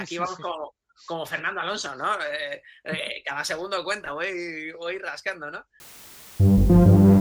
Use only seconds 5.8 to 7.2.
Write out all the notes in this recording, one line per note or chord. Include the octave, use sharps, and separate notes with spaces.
G2
G1
F3
G2
G2